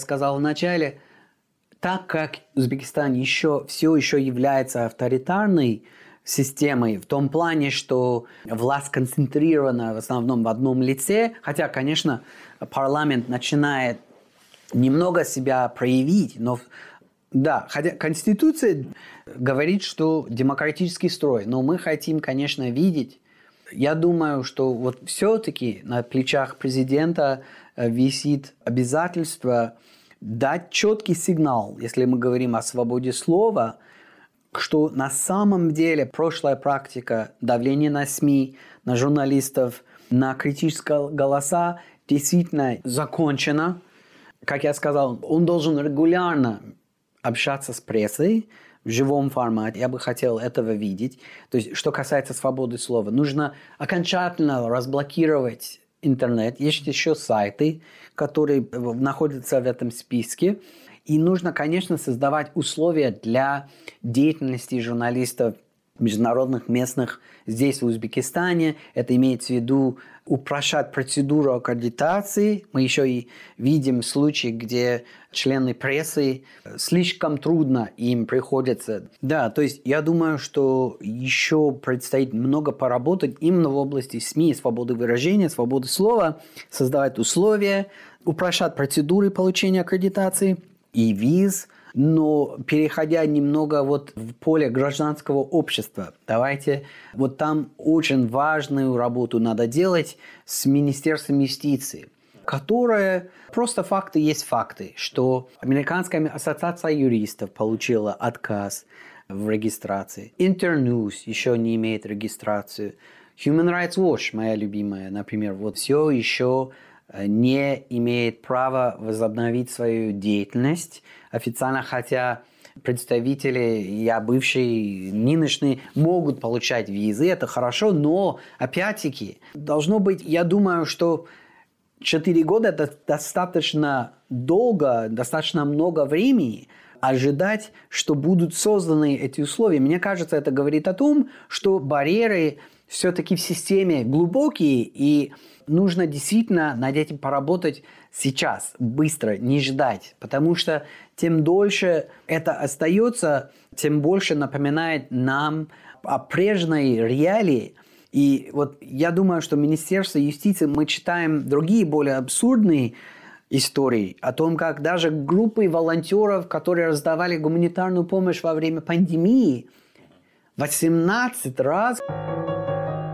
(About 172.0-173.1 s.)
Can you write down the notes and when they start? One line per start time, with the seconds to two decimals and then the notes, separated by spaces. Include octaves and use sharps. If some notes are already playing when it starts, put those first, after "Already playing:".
Already playing: C#5
172.08 G#1
172.28 E3 C#5
172.47 G#1 C#5
172.67 G#1 C#5
172.87 G#1 D#5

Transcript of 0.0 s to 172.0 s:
сказал в начале, так как Узбекистан еще, все еще является авторитарной системой в том плане, что власть концентрирована в основном в одном лице, хотя, конечно, парламент начинает немного себя проявить, но да, хотя Конституция говорит, что демократический строй, но мы хотим, конечно, видеть. Я думаю, что вот все-таки на плечах президента э, висит обязательство дать четкий сигнал, если мы говорим о свободе слова, что на самом деле прошлая практика давления на СМИ, на журналистов, на критические голоса действительно закончена, как я сказал, он должен регулярно общаться с прессой в живом формате. Я бы хотел этого видеть. То есть, что касается свободы слова, нужно окончательно разблокировать интернет. Есть еще сайты, которые находятся в этом списке. И нужно, конечно, создавать условия для деятельности журналистов международных, местных здесь, в Узбекистане. Это имеется в виду упрощать процедуру аккредитации. Мы еще и видим случаи, где члены прессы слишком трудно им приходится. Да, то есть я думаю, что еще предстоит много поработать именно в области СМИ, свободы выражения, свободы слова, создавать условия, упрощать процедуры получения аккредитации и виз– но переходя немного вот в поле гражданского общества, давайте, вот там очень важную работу надо делать с Министерством юстиции которое просто факты есть факты, что Американская ассоциация юристов получила отказ в регистрации. Интерньюз еще не имеет регистрацию. Human Rights Watch, моя любимая, например, вот все еще э, не имеет права возобновить свою деятельность официально, хотя представители, я бывший, нынешний, могут получать визы, это хорошо, но, опять-таки, должно быть, я думаю, что 4 года это достаточно долго, достаточно много времени ожидать, что будут созданы эти условия. Мне кажется, это говорит о том, что барьеры все-таки в системе глубокие, и нужно действительно над этим поработать сейчас, быстро, не ждать. Потому что тем дольше это остается, тем больше напоминает нам о прежней реалии. И вот я думаю, что Министерство юстиции, мы читаем другие более абсурдные истории о том, как даже группы волонтеров, которые раздавали гуманитарную помощь во время пандемии, 18 раз